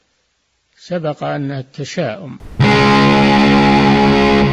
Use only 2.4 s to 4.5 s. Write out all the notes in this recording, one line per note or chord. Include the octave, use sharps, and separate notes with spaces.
C#2 G#3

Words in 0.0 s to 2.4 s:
سبق أن التشاؤم